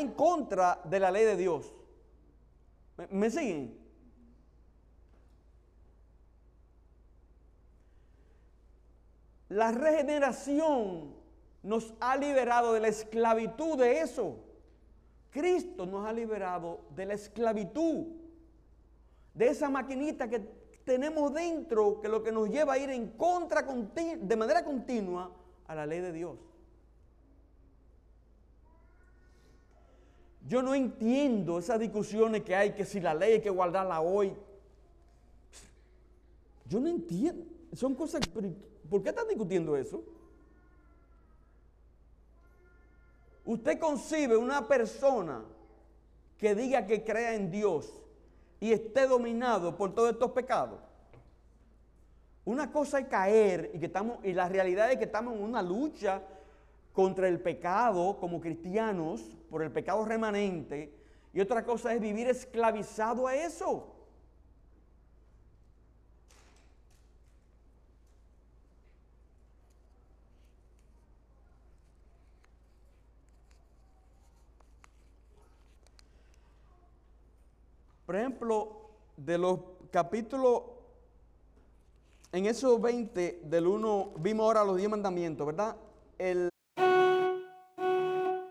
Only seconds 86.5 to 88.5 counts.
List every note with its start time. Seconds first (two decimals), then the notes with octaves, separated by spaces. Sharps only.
86.78 F#4
87.79 F#4